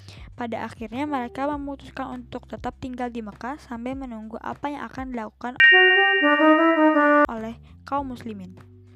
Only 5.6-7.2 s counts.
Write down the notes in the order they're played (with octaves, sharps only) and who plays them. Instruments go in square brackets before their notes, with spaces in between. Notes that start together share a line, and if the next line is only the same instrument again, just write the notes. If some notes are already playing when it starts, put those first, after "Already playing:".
Already playing: [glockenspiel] G6 A#6 D7 F7
[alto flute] F#4
G4
D4
D#4
E4
D#4
D4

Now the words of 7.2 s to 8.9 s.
oleh kaum muslimin.